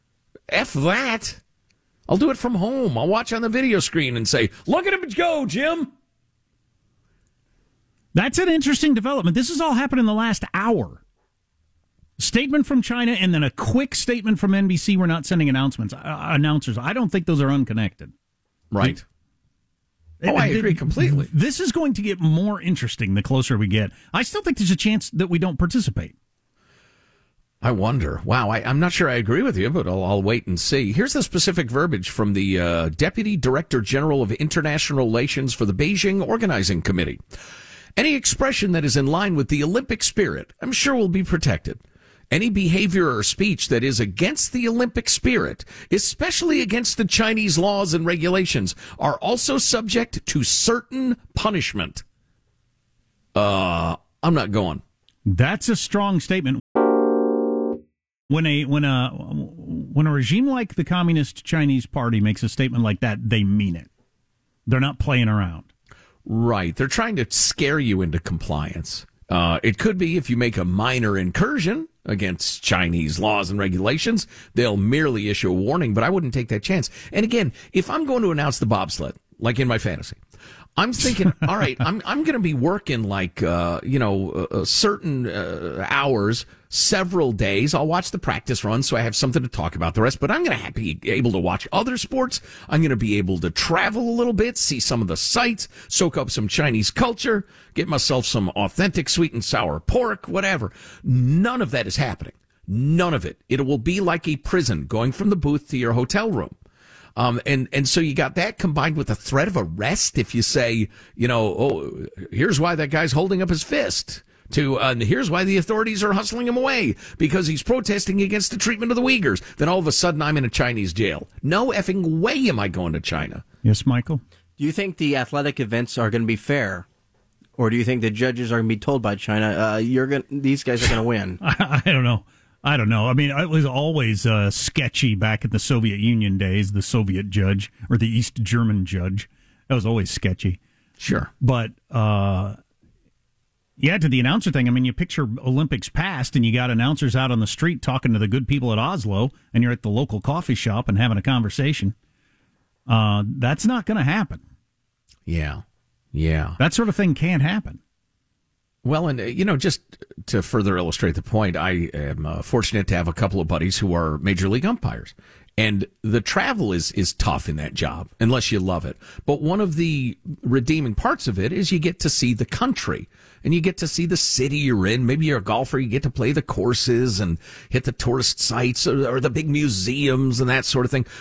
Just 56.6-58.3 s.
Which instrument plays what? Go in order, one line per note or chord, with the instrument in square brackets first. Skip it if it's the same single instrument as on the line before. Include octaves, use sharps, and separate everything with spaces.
[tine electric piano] A#3 D4 F#4 G4 A#4 C5